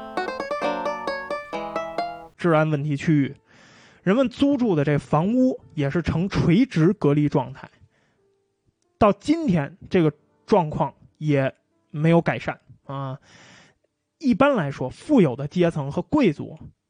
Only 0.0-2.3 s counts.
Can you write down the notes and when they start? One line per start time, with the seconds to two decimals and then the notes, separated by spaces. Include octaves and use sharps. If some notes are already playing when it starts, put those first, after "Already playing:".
Already playing: A3 C4
0.17 F#4
0.28 C5
0.40 C#5
0.51 D5
0.62 F#3 A#3 D4 C5
0.85 D5
1.07 C#5
1.30 D5
1.53 E3 G#3
1.76 E5
1.98 F5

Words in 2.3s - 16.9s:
治安问题区域，人们租住的这房屋也是呈垂直隔离状态。到今天，这个状况也没有改善啊。一般来说，富有的阶层和贵族。